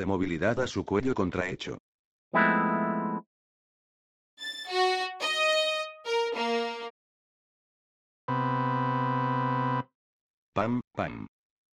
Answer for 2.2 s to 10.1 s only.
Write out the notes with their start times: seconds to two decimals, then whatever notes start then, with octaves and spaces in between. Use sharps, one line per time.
2.33 F3 G#3 A3 B3 C4 E4
4.41 A6
4.70 F#4
5.21 D#5
6.06 A#4
6.35 A#3
8.28 C3 B3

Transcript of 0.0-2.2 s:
movilidad a su cuello contrahecho.